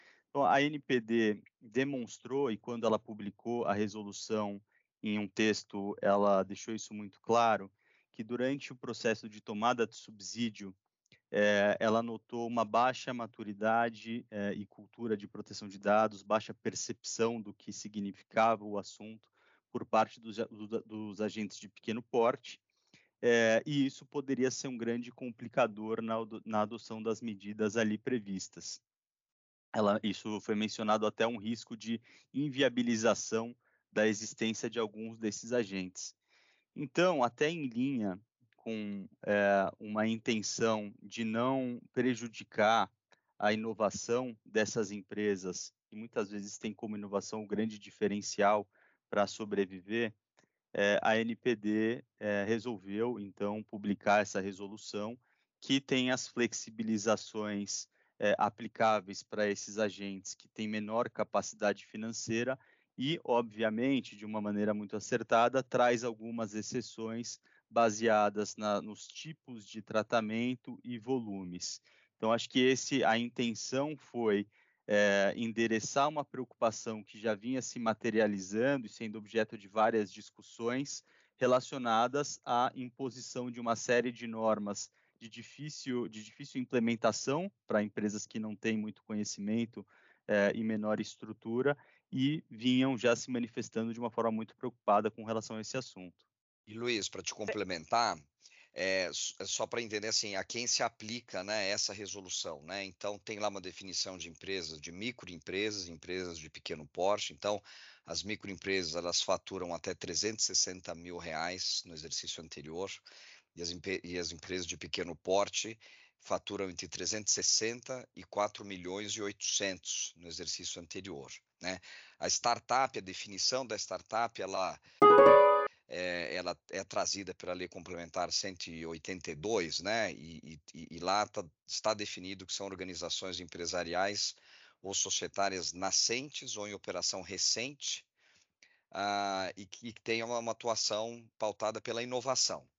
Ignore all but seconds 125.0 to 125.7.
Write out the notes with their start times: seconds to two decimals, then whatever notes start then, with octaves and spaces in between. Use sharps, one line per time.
125.02 G#4
125.10 B4
125.18 C#5
125.26 D5